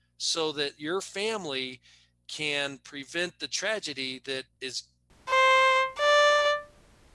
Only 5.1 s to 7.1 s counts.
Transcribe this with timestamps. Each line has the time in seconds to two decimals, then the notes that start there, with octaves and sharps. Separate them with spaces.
5.30 C5
5.99 D5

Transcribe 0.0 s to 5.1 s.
so that your family can prevent the tragedy that is